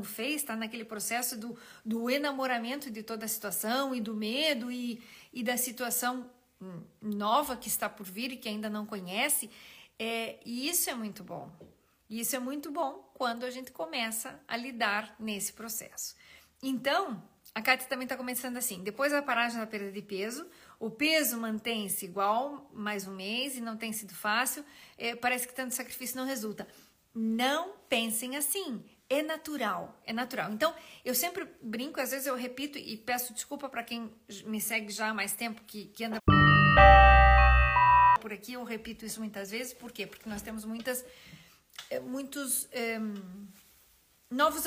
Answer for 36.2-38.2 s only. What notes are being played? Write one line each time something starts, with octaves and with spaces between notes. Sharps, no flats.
G2 D3 D6 E6 A#6
D#6
B1 D5 G5 D6 G6 B6 E7
C#6
B5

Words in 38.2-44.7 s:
por aqui, eu repito isso muitas vezes. Por quê? Porque nós temos muitas, muitos é, novos